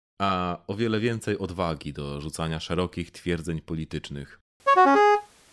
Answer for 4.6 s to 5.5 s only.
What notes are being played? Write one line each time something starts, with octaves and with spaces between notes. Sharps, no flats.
C#5
F#4
C#4
G#4